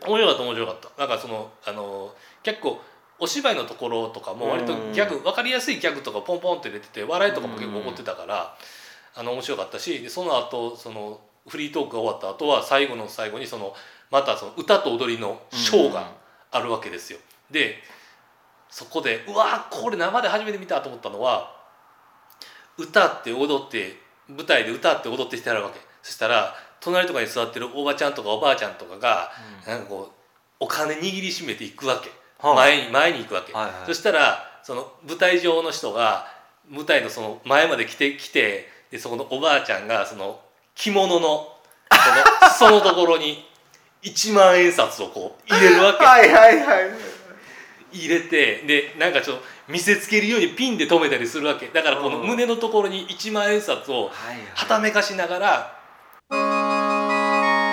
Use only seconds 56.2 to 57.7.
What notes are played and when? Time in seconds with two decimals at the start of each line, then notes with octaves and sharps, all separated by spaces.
56.31 G#3 C#4 G#4 D#6
56.51 D#6
56.70 D#6
56.89 D#6
57.09 B5 D#6
57.33 D#6
57.42 A#5 C#6